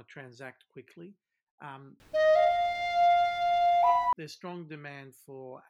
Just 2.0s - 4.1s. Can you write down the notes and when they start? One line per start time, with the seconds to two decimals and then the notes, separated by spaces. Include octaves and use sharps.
2.14 D#5
2.35 F5
3.83 B5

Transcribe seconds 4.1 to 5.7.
there's strong demand for